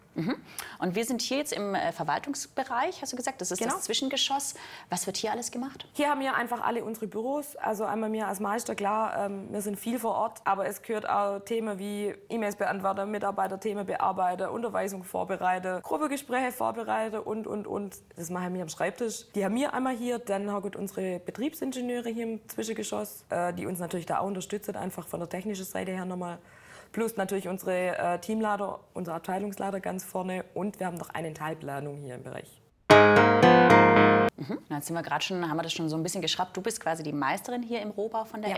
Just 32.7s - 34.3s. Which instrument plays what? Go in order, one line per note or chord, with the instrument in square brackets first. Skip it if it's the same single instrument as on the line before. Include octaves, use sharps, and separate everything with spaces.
[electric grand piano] G#2 [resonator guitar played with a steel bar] G#3
[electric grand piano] G#2 [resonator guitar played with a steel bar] A#3
[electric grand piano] F3 [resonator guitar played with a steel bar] B3
[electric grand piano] G#2 [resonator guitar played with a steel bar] A#3
[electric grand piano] G#2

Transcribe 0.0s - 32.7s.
Mhm. Und wir sind hier jetzt im äh, Verwaltungsbereich, hast du gesagt, das ist genau. das Zwischengeschoss. Was wird hier alles gemacht? Hier haben wir einfach alle unsere Büros. Also einmal mir als Meister, klar, ähm, wir sind viel vor Ort, aber es gehört auch Themen wie E-Mails beantworten, Mitarbeiterthemen bearbeiten, Unterweisung vorbereiten, Gruppengespräche vorbereiten und, und, und. Das machen wir am Schreibtisch. Die haben wir einmal hier, dann haben unsere Betriebsingenieure hier im Zwischengeschoss, äh, die uns natürlich da auch unterstützen, einfach von der technischen Seite her nochmal. Plus natürlich unsere äh, Teamleiter, unser Abteilungsleiter ganz vorne und wir haben noch eine Teilplanung hier im Bereich.